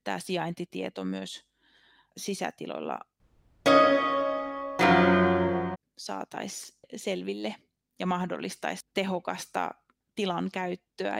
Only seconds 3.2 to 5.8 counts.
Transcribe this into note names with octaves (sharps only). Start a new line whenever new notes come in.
C#4 C#5 D#5
F#2 F3 F#3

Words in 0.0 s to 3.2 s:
tämä sijaintitieto myös sisätiloilla